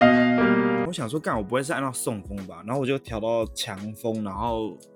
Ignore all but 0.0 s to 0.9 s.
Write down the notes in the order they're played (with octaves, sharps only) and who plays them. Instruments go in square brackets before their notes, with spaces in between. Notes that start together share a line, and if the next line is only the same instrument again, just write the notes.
[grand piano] B2 D#5 F5
G3 A#3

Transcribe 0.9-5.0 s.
我想说，干我不会是按照送风吧？然后我就调到强风，然后